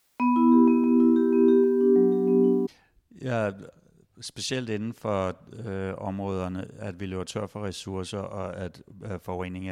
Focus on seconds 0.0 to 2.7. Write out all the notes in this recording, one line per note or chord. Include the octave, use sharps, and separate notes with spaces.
B3
E4
G4
B3
B3
E4
G4
B3
G4
B3
D4
F#3
G4
B3
D4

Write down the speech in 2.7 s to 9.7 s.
ja, specielt inden for øh, områderne, at vi løber tør for ressourcer, og at øh, forureningen